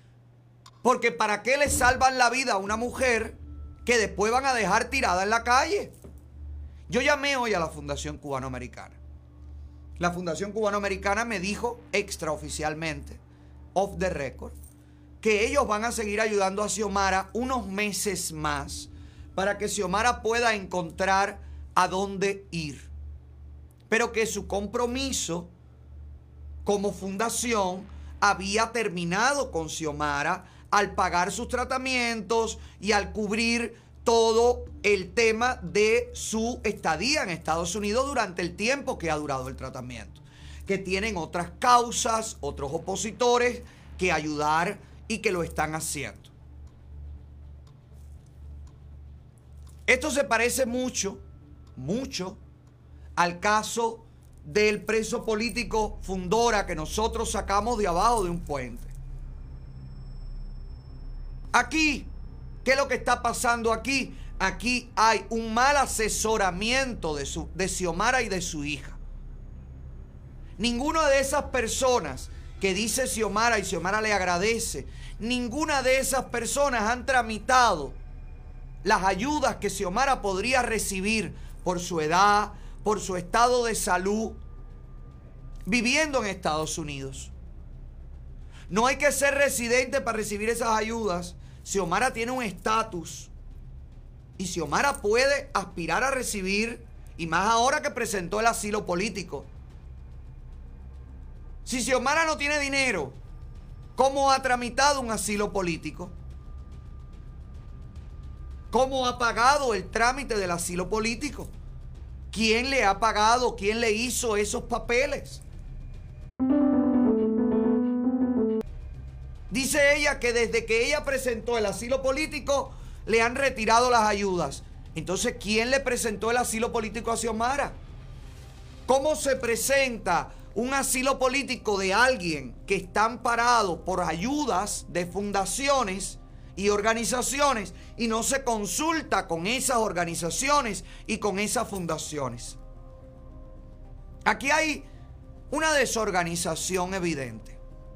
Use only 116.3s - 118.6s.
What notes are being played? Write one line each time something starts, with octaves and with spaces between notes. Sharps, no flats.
C4
D4
C4
B3
C4
B3
A3
A3
B3
A3
B3
C4
B3
A3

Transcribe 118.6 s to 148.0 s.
Dice ella que desde que ella presentó el asilo político le han retirado las ayudas. Entonces, ¿quién le presentó el asilo político a Xiomara? ¿Cómo se presenta un asilo político de alguien que está amparado por ayudas de fundaciones y organizaciones y no se consulta con esas organizaciones y con esas fundaciones? Aquí hay una desorganización evidente.